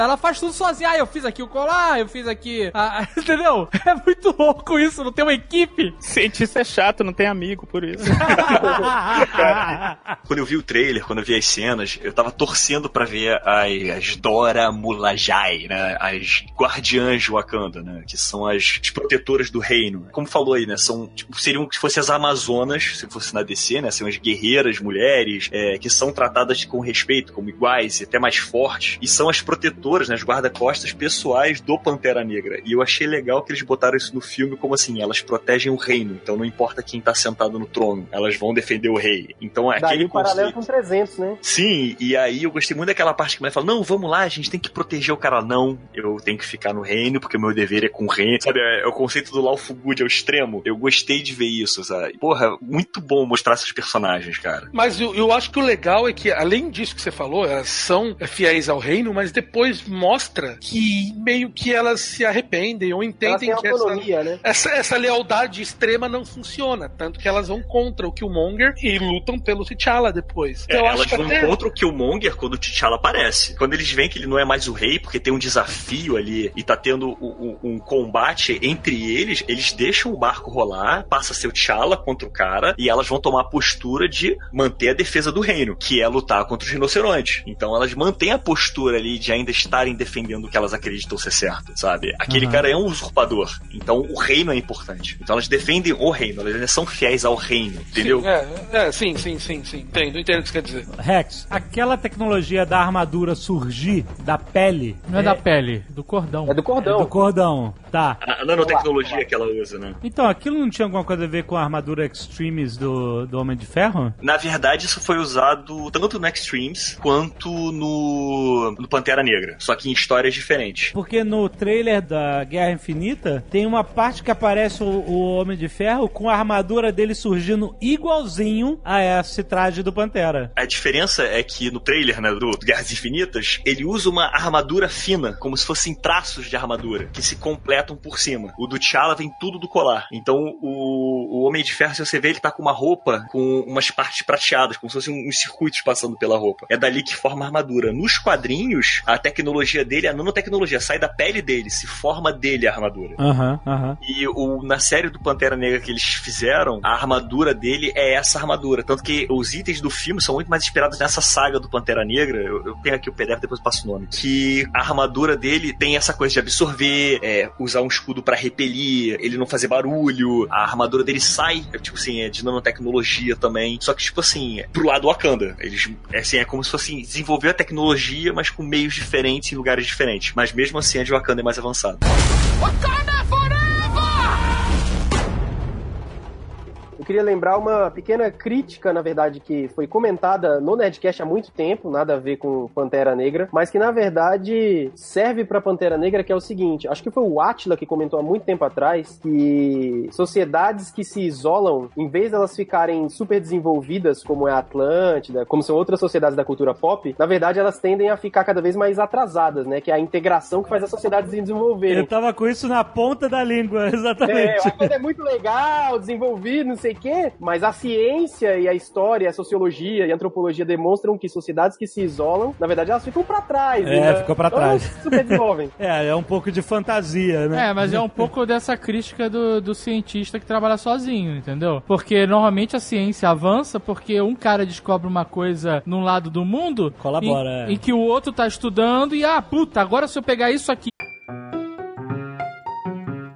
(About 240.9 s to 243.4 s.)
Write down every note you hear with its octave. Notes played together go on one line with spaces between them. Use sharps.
D7
B2
E4
F#4
C3
C#3
F5
A#5
F#3
C#3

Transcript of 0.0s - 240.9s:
Ela faz tudo sozinha. Ah, eu fiz aqui o colar, eu fiz aqui. a- entendeu? É muito louco isso, não tem uma equipe. Cientista é chato, não tem amigo por isso. Quando eu vi o trailer, quando eu vi as cenas, eu tava torcendo pra ver as, as Dora Mulajai, né? As guardiãs de Wakanda, né? Que são as, as protetoras do reino. Como falou aí, né? São, tipo, seriam que fossem as Amazonas, se fosse na DC, né? São as guerreiras mulheres, é, que são tratadas com respeito, como iguais e até mais fortes. E são as protetoras, né? As guarda-costas pessoais do Pantera Negra. E eu achei legal que eles botaram isso no filme como assim, elas protegem o reino. Então não importa quem tá sentado no trono, elas vão defender o rei. Então é Daí aquele o paralelo conceito. com 300, né? Sim, e aí eu gostei muito daquela parte que a mulher fala: Não, vamos lá, a gente tem que proteger o cara. Não, eu tenho que ficar no reino, porque o meu dever é com o reino. Sabe, é, é o conceito do Lauful Good ao extremo. Eu gostei de ver isso, sabe? Porra, muito bom mostrar esses personagens, cara. Mas eu, eu acho que o legal é que, além disso que você falou, elas são fiéis ao reino, mas depois mostra que meio que elas se arrependem ou entendem que essa, né? essa, essa lealdade extrema não funciona. Tanto que elas vão contra o Killmonger e lutam pelo T'Challa depois. É, elas vão até... contra o Killmonger quando o T'Challa aparece. Quando eles veem que ele não é mais o rei, porque tem um desafio ali e tá tendo um, um- um combate entre eles, eles deixam o barco rolar, passa o T'Challa contra o cara, e elas vão tomar a postura de manter a defesa do reino, que é lutar contra os rinocerontes. Então elas mantêm a postura ali de ainda estarem defendendo o que elas acreditam ser certo, sabe? Aquele Uhum. cara é um usurpador. Então o reino é importante. Então elas defendem o reino, elas ainda são fiéis ao reino, entendeu? Sim, é, é, sim, sim, sim, sim. Entendo, entendo o que você quer dizer. Rex, aquela tecnologia da armadura surgir da pele. Não é, da pele, do cordão. É do cordão. do cordão. Tá. A nanotecnologia que ela usa, né? Então, aquilo não tinha alguma coisa a ver com a armadura Extremes do, do Homem de Ferro? Na verdade, isso foi usado tanto no Extremes quanto no, no Pantera Negra, só que em histórias diferentes. Porque no trailer da Guerra Infinita tem uma parte que aparece o, o Homem de Ferro com a armadura dele surgindo igualzinho a esse traje do Pantera. A diferença é que no trailer né, do Guerras Infinitas, ele usa uma armadura fina, como se fossem traços de armadura, que se completam por cima. O do T'Challa vem tudo do colar. Então, o, o Homem de Ferro, se você ver, ele tá com uma roupa com umas partes prateadas, como se fossem uns circuitos passando pela roupa. É dali que forma a armadura. Nos quadrinhos, a tecnologia dele, a nanotecnologia, sai da pele dele, se forma dele a armadura. Aham, aham. E o, na série do Pantera Negra que eles fizeram, a armadura dele é essa armadura. Tanto que os itens do filme são muito mais inspirados nessa saga do Pantera Negra. Eu, eu tenho aqui o PDF, depois eu passo o nome. Que a armadura dele tem essa coisa de absorver, é, usar um escudo pra repelir, ele não fazer barulho. A armadura dele sai, é, tipo assim, é de nanotecnologia também. Só que, tipo assim, é pro lado Wakanda. Eles, é, assim, é como se fosse desenvolver a tecnologia, mas com meios diferentes em lugares diferentes. Mas mesmo assim, a de Wakanda é mais avançada. Eu queria lembrar uma pequena crítica, na verdade, que foi comentada no Nerdcast há muito tempo, nada a ver com Pantera Negra, mas que na verdade serve pra Pantera Negra, que é o seguinte: acho que foi o Atila que comentou há muito tempo atrás que sociedades que se isolam, em vez delas ficarem super desenvolvidas, como é a Atlântida, como são outras sociedades da cultura pop, na verdade elas tendem a ficar cada vez mais atrasadas, né? Que é a integração que faz as sociedades se desenvolverem. Eu tava com isso na ponta da língua, É, exatamente. coisa é muito legal, desenvolvido, não sei o quê, mas a ciência e a história, a sociologia e a antropologia demonstram que sociedades que se isolam, na verdade, elas ficam pra trás. É, né? ficou pra Elas trás. super desenvolvem. É, é um pouco de fantasia, né? É, mas é um pouco dessa crítica do, do cientista que trabalha sozinho, entendeu? Porque normalmente a ciência avança porque um cara descobre uma coisa num lado do mundo Colabora, em, é. em que o outro tá estudando e, ah, puta, agora se eu pegar isso aqui